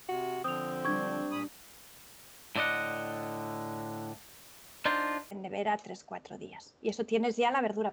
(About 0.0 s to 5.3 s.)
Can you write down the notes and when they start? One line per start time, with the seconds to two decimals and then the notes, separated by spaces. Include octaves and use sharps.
0.09 C3 F#4
0.44 D3 F3 C4 D#6 F7
0.85 G3 D4 G4 C#6 G#6
1.31 A#2 B5 D#6
2.56 A2 D3 D5 D#5 F#5
4.85 D4 D#4 F4 C5 D5